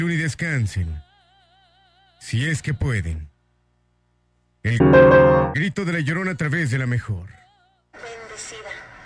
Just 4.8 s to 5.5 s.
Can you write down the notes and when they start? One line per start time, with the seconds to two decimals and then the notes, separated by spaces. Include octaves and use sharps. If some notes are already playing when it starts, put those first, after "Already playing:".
Already playing: D#2 C#3 F#3 C#4
4.93 C5
5.11 C5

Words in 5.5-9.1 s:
grito de la Llorona a través de la mejor. Bendecida.